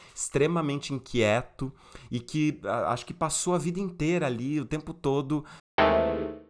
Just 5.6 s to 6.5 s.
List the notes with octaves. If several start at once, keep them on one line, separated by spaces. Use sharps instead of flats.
D#2 C3 D#3 E3 G#3 A3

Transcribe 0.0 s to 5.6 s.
extremamente inquieto e que a- acho que passou a vida inteira ali, o tempo todo,